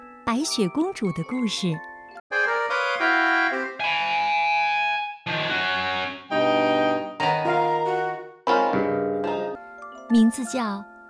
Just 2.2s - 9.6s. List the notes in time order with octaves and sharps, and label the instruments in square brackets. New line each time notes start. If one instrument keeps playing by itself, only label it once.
[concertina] G#4 C5 D5 G5 G#5
A#4 D5
B4 C#5 F5 C6 D6 D#6
E4 F#4 F5 G5
C4 G4 C5
[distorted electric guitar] G#5 B5
D#3 F3
C#4 F#4
[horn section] G2 B2 D#4 G5
[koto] D#3 B3 [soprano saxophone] C#4 [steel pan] A#5
[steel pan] F4 F5 [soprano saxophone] A#4 [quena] A#5
[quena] F#4
[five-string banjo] D#3 G#3 B5 [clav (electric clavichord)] C4 C#4 F4 [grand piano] A#4
[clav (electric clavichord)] G2 [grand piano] C#3
[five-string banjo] F3 D#4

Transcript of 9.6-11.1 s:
名字叫